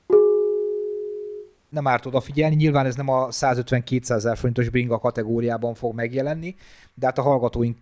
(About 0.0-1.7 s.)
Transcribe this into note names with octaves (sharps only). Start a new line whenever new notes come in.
F#4 G#4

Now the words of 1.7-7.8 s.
nem árt odafigyelni. Nyilván ez nem a 150-200 ezer forintos bringa kategóriában fog megjelenni, de hát a hallgatóink